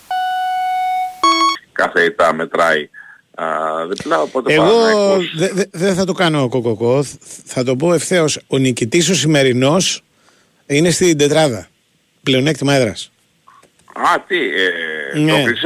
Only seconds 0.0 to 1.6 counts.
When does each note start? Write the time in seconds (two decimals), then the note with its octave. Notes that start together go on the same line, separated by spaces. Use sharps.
0.11 F#5
1.24 E4 C#6